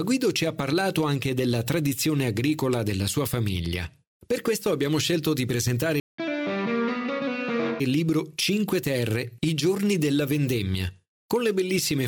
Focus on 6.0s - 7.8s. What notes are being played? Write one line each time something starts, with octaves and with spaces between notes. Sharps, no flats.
E4
D4
G3
A#3
B3
C#4
C#4
B3
A#3
E4